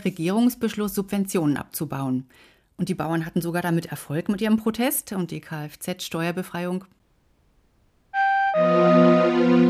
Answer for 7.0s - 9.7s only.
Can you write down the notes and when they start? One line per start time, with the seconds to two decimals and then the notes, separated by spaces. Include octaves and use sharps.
8.13 G5
8.54 F3 B3 F4 D#5